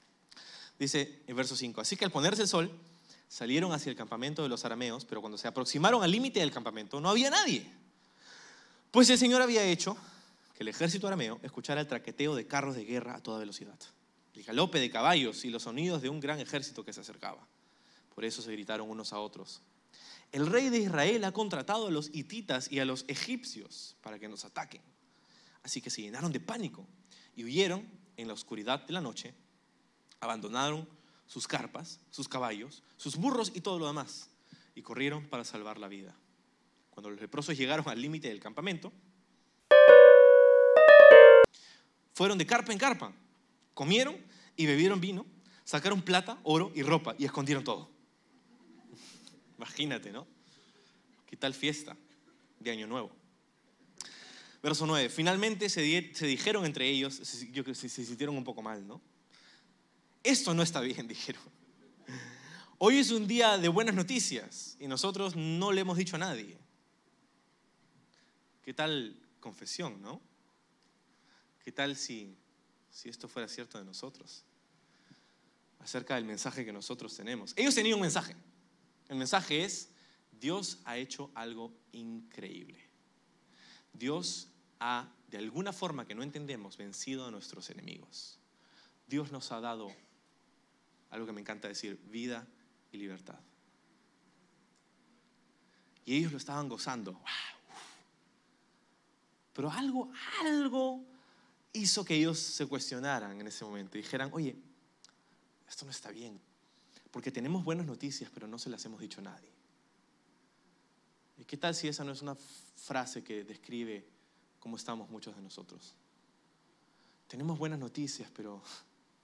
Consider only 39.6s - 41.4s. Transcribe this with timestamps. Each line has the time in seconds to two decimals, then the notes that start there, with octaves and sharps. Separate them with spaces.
39.71 C5 D5
39.88 B4 C#5
40.77 D#5
40.88 D5
41.00 C#5
41.11 A#4 C5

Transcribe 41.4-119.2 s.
fueron de carpa en carpa, comieron y bebieron vino sacaron plata, oro y ropa y escondieron todo. Imagínate, ¿no? ¿Qué tal fiesta de Año Nuevo? Verso 9. Finalmente se, dijeron entre ellos, yo creo que se, se sintieron un poco mal, ¿no? Esto no está bien, dijeron. Hoy es un día de buenas noticias y nosotros no le hemos dicho a nadie. ¿Qué tal confesión, no? ¿Qué tal si si esto fuera cierto de nosotros? Acerca del mensaje que nosotros tenemos. Ellos tenían un mensaje. El mensaje es, Dios ha hecho algo increíble. Dios ha, de alguna forma que no entendemos, vencido a nuestros enemigos. Dios nos ha dado algo que me encanta decir, vida y libertad. Y ellos lo estaban gozando. Pero algo, algo hizo que ellos se cuestionaran en ese momento y dijeran, oye, esto no está bien, porque tenemos buenas noticias, pero no se las hemos dicho a nadie. ¿Y qué tal si esa no es una frase que describe cómo estamos muchos de nosotros? Tenemos buenas noticias, pero